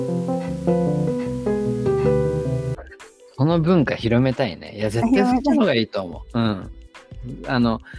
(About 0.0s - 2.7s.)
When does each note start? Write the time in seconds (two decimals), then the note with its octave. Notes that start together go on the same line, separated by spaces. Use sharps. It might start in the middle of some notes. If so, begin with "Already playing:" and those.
Already playing: C3 C4 G4 B4 C5
0.08 F3
0.28 C4
0.48 D2
0.68 F3 B4
0.87 D3
1.07 B3 B4
1.26 C2
1.46 G#3 G#4
1.66 B2
1.86 D2 G4
2.05 D2 B4
2.25 D#3
2.45 C3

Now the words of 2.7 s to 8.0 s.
その文化広めたいね。いや、絶対そっちの方がいいと思う。うん。あの、